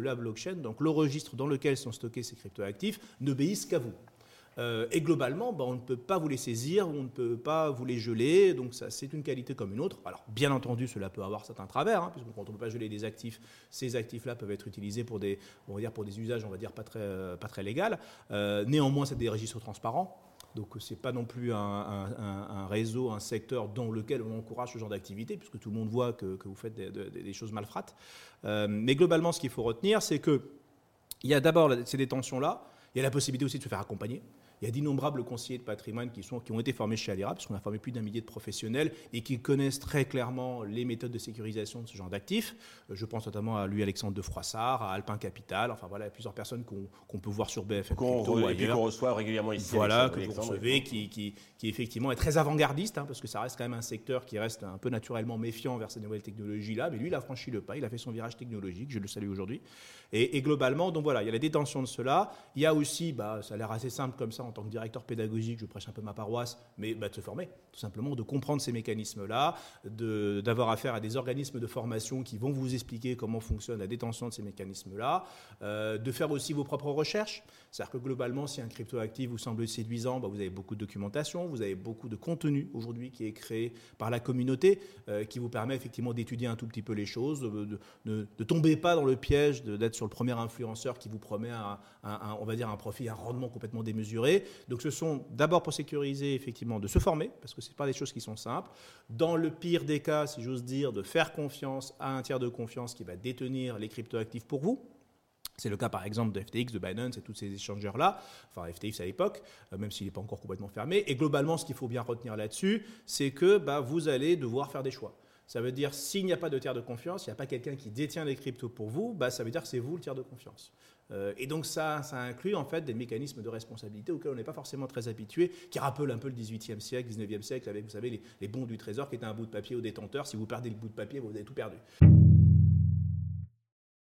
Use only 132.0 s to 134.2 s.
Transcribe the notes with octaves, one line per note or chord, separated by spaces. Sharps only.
F#2 A#2 D#3 G3